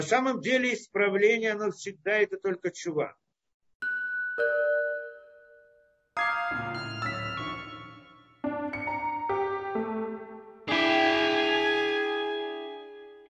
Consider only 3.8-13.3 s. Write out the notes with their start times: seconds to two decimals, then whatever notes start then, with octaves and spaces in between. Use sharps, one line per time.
3.82 F#6
4.38 A#4 D5 F#6
6.17 F5 A#5 D6 D#6 G6 G#6 C7
6.51 C#2 A#2
6.74 A2 F6
7.02 D1 C#4 E6 A6 B6
7.37 A#1 D#2 C#6
8.44 D4
8.73 C#7
8.87 A#5
9.29 G4
9.75 A3
10.69 D4 E4 G#4 G5 G#5